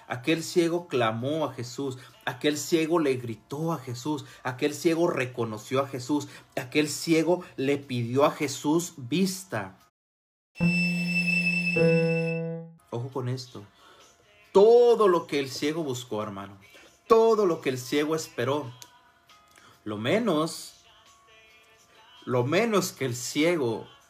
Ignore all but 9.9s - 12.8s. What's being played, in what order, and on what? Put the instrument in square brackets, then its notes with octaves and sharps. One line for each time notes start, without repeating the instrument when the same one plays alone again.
[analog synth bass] F3 [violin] E7
[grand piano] E3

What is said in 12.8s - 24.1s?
Ojo con esto. Todo lo que el ciego buscó, hermano. Todo lo que el ciego esperó. Lo menos, lo menos que el ciego